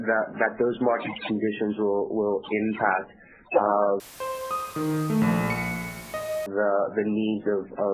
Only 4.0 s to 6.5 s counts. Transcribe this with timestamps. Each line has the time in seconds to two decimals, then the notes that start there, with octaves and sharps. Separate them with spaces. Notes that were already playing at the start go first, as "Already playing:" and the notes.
4.20 C5
4.51 D#6
4.76 D#3
5.10 A3
5.21 A#1
5.50 C#7
6.14 D#5